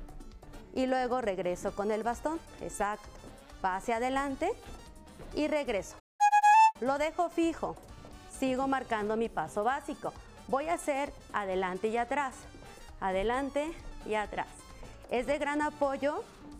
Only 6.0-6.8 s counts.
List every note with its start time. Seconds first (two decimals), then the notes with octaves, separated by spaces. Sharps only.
6.20 G#5
6.32 G#5
6.42 G#5
6.54 A5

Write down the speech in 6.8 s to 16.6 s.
Lo dejo fijo. Sigo marcando mi paso básico. Voy a hacer adelante y atrás. Adelante y atrás. Es de gran apoyo